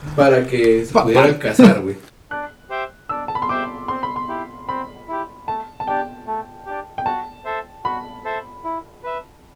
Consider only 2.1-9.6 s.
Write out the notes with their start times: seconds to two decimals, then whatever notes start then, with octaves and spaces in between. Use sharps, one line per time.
2.31 D4 F#6
2.70 G4 C5 E5 G5
3.09 D4 E6
3.28 A5
3.35 B5
3.42 C6
3.49 G4 C5 E5 G5 D6
3.88 C4 C6
4.03 B5
4.16 C6
4.28 E4 G4
4.68 C4 B5
5.08 E4 G4
5.47 A3 A5
5.80 A5
5.87 D4 G4 G5
6.26 A3
6.66 D4 G4
6.98 G5
7.06 F#4 A5
7.45 A4 C5 E5
7.84 F#4 B5
8.25 A4 C5 E5
8.64 E4
9.04 B4 E5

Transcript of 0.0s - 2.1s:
para que se Papal. pudieran casar, güey.